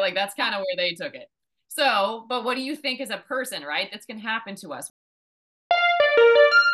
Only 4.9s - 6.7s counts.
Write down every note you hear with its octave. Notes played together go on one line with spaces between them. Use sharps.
F5
D5
A#4
D5
F6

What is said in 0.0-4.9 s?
Like that's kind of where they took it. So, but what do you think as a person, right? That's going to happen to us.